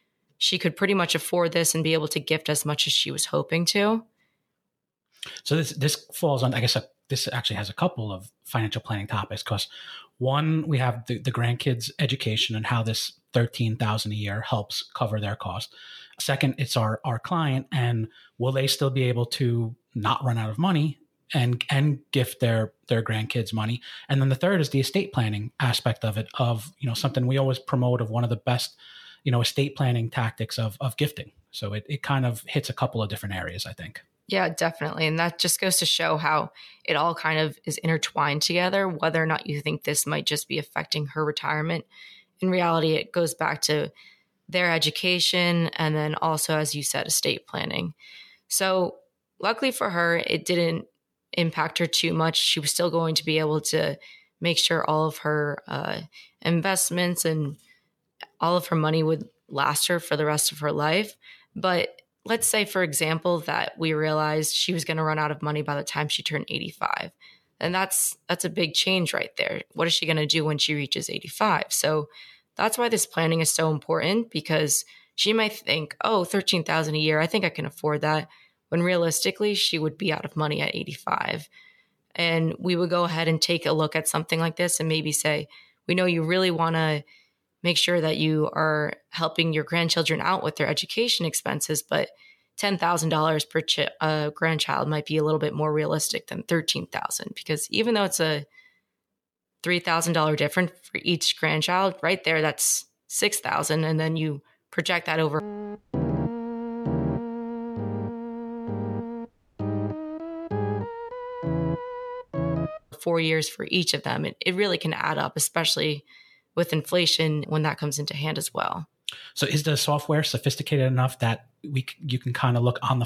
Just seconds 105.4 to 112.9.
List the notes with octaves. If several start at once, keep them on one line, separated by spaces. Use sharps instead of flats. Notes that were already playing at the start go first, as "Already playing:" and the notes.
Already playing: G#3
D#2 C#3 E3 G3 B3
A#3
G#3
A#3
D#2 C#3 E3 G3
G#2 G3
G#2 G3
G#2 G3 D#4
D#4
E4
G#2 G3 G#4
A#4
B4
E2 C#3 E3
E2 C#3 E3 C#5
D#5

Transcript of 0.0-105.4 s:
she could pretty much afford this and be able to gift as much as she was hoping to. So this this falls on, I guess, a, this actually has a couple of financial planning topics. Because one, we have the, the grandkids' education and how this thirteen thousand a year helps cover their cost. Second, it's our our client, and will they still be able to not run out of money and and gift their their grandkids money. And then the third is the estate planning aspect of it, of you know something we always promote of one of the best you know estate planning tactics of of gifting. So it it kind of hits a couple of different areas, I think. Yeah, definitely. And that just goes to show how it all kind of is intertwined together, whether or not you think this might just be affecting her retirement. In reality, it goes back to their education and then also, as you said, estate planning. So, luckily for her, it didn't impact her too much. She was still going to be able to make sure all of her uh, investments and all of her money would last her for the rest of her life. But let's say, for example, that we realized she was going to run out of money by the time she turned 85. And that's that's a big change right there. What is she going to do when she reaches 85? So that's why this planning is so important because she might think, "Oh, 13,000 a year, I think I can afford that." When realistically, she would be out of money at 85. And we would go ahead and take a look at something like this and maybe say, "We know you really want to make sure that you are helping your grandchildren out with their education expenses, but $10,000 per ch- uh, grandchild might be a little bit more realistic than 13,000 because even though it's a $3,000 difference for each grandchild, right there that's 6,000 and then you project that over